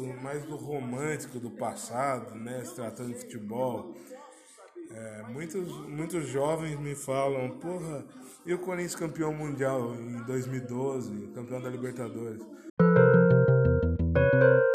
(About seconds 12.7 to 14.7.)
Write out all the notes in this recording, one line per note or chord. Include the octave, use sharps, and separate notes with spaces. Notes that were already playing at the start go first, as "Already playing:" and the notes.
F3 A4 B4
C3 A#4 C5
F3
C3
C3
E2
E2
E2
C3 B4 C#5
C3
A#4 C5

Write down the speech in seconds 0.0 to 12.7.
mais do romântico do passado, né, se tratando de futebol. É, muitos, muitos jovens me falam, porra, e o Corinthians campeão mundial em 2012, campeão da Libertadores?